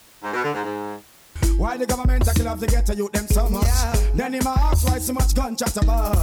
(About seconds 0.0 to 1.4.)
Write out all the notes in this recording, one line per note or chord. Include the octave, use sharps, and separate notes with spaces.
G#2
B2
D3
G#2
G#2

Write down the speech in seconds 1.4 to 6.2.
Why the government a kill off the ghetto youth them so much? Then him ask why so much gun chat a